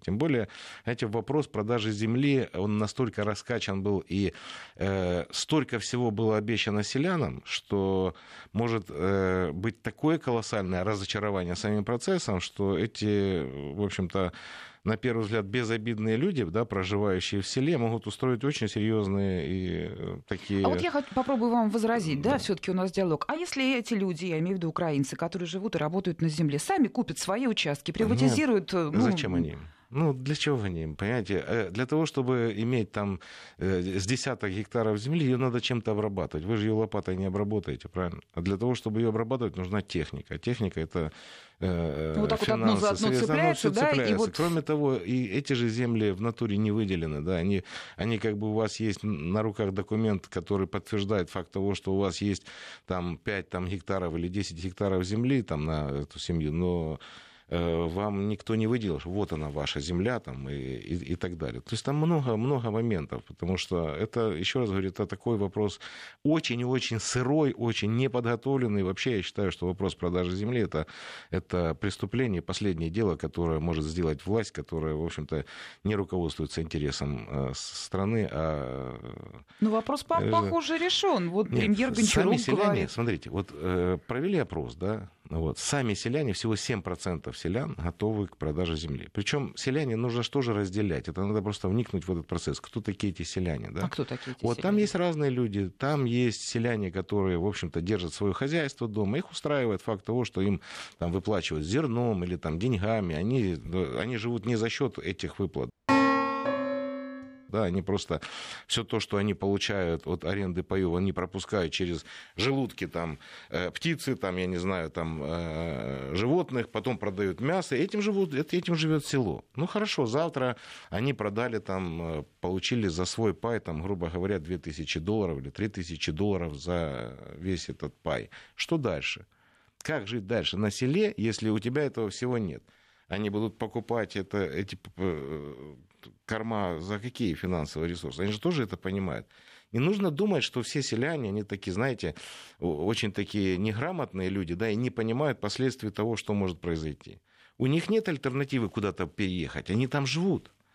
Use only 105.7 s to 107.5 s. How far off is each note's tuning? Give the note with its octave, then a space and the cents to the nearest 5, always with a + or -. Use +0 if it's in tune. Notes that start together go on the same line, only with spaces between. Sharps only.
A#3 +0 C#4 -35 A5 +0
C4 +0 C#5 +20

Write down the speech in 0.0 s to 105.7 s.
Тем более, эти вопрос продажи земли, он настолько раскачан был и э, столько всего было обещано селянам, что может э, быть такое колоссальное разочарование самим процессом, что эти, в общем-то, на первый взгляд, безобидные люди, да, проживающие в селе, могут устроить очень серьезные и э, такие... А вот я попробую вам возразить, да, да все-таки у нас диалог. А если эти люди, я имею в виду украинцы, которые живут и работают на земле, сами купят свои участки, приватизируют... Нет. Ну... Зачем они? Ну, для чего они, понимаете? Э, для того, чтобы иметь там э, с десяток гектаров земли, ее надо чем-то обрабатывать. Вы же ее лопатой не обработаете, правильно? А для того, чтобы ее обрабатывать, нужна техника. Техника это э, ну, вот так вот одно за одно цепляется, да? Цепляется. И вот... Кроме того, и эти же земли в натуре не выделены, да, они, они как бы у вас есть на руках документ, который подтверждает факт того, что у вас есть там 5 там, гектаров или 10 гектаров земли там, на эту семью, но вам никто не выделил, что вот она ваша земля там, и, и, и так далее. То есть там много-много моментов, потому что это, еще раз говорю, это такой вопрос очень-очень сырой, очень неподготовленный. Вообще я считаю, что вопрос продажи земли это, это преступление, последнее дело, которое может сделать власть, которая, в общем-то, не руководствуется интересом э, страны, а... Ну, вопрос, э, похоже, решен. Вот Нет, премьер Гончарук сами селяне, говорит... Смотрите, вот провели опрос, да, вот. Сами селяне, всего 7% селян готовы к продаже земли. Причем селяне нужно что же разделять. Это надо просто вникнуть в этот процесс. Кто такие эти селяне? Да? А кто такие эти Вот селяне? там есть разные люди. Там есть селяне, которые, в общем-то, держат свое хозяйство дома. Их устраивает факт того, что им там выплачивают зерном или там деньгами. Они, они живут не за счет этих выплат.